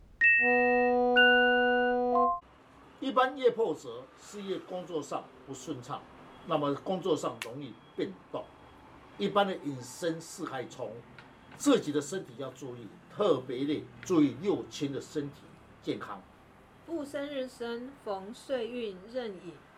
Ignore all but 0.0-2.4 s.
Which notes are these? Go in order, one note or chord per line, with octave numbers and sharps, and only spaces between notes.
A#6 E7
B3
F#6 F7
F5 C6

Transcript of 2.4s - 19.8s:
一般业破者，事业工作上不顺畅，那么工作上容易变动。一般的引申四害冲，自己的身体要注意，特别的注意六亲的身体健康。戊申日生逢岁运壬寅，